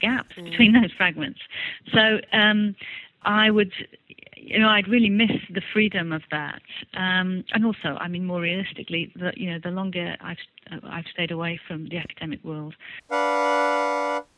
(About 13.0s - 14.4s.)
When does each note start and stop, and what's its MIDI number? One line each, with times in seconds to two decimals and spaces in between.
13.11 14.17 62
13.11 14.17 71
13.11 14.17 77
13.11 14.17 78